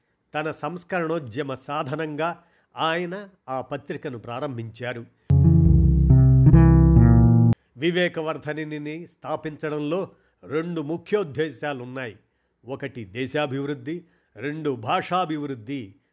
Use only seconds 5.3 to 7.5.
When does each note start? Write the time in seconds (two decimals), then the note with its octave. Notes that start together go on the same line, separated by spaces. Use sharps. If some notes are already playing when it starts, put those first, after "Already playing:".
Already playing: F2 C#3
5.44 E3
5.65 C2
6.10 C3
6.46 D#3
6.53 C2 E3
6.96 A#2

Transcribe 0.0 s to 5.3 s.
తన సంస్కరణోద్యమ సాధనంగా ఆయన ఆ పత్రికను ప్రారంభించారు.